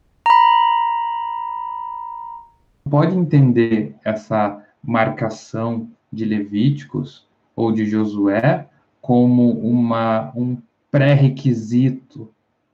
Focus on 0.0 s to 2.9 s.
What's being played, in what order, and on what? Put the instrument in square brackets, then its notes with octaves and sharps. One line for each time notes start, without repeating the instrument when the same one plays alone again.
[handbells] A#5 B5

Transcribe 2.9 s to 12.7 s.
pode entender essa marcação de Levíticos ou de Josué como uma, um pré-requisito,